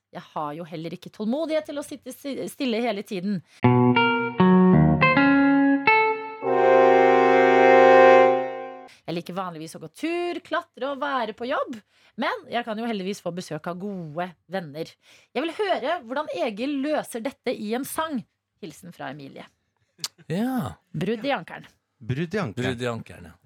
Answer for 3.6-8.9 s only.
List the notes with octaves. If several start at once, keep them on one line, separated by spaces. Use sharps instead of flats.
B2
A#4
F#3
D#2
C5
C#4
A4
C3 C4 F#4 A#4 C5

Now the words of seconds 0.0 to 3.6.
Jeg har jo heller ikke tålmodighet til å sitte stille hele tiden.